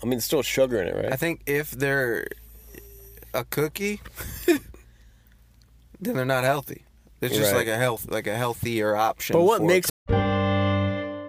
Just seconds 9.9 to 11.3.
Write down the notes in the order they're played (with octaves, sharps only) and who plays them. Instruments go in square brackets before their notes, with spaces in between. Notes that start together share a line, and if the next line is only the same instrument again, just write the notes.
[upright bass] G2 [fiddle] D4 C5 [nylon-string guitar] A#4 G5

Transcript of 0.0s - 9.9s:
mean, there's still sugar in it, right? I think if they're a cookie, then they're not healthy. It's just Right. like a health, like a healthier option. but what makes